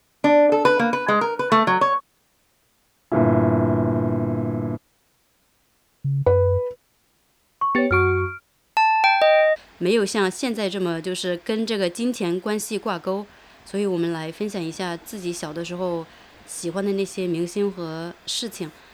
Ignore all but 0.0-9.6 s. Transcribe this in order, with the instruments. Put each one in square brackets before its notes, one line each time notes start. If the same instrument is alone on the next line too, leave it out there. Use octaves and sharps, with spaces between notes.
[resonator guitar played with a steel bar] D4
A4
B4
A#3
B4
G#3
A#4
B4
A3
F#3
C#5
[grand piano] G1 A#2 E4
[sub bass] C#3
[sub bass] F#2 [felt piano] B4
[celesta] C#6
[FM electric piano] B3 G4 A6 [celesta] C#5 C#7
[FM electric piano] F#2 F#4 C#6 [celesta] F6 D7
[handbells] A5
G5
D#5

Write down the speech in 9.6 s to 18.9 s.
没有像现在这么就是跟这个金钱关系挂钩，所以我们来分享一下自己小的时候喜欢的那些明星和事情。